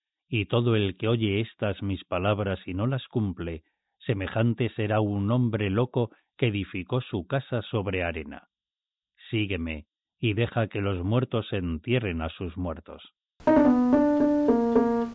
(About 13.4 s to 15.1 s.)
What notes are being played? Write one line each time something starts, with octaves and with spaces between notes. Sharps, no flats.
D#4
D4
B3
D4
D4
A#3
A#3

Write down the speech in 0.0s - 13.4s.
Y todo el que oye estas mis palabras y no las cumple, semejante será un hombre loco que edificó su casa sobre arena. Sígueme, y deja que los muertos entierren a sus muertos.